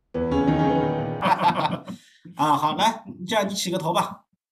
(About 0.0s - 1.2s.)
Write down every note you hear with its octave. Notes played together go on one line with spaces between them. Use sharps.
E2 B3
E2 C#3 C#4
E2 D#3 D#4
C#3 C#4
D#3
B3
A#2
A#2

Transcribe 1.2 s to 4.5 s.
啊，好，来，这样你起个头吧。